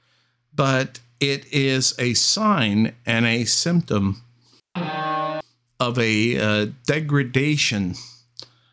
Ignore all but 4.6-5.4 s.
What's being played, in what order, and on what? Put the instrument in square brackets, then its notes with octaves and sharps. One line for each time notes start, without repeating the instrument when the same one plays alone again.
[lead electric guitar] F3
[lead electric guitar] D#3 [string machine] D4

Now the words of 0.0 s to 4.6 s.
but it is a sign and a symptom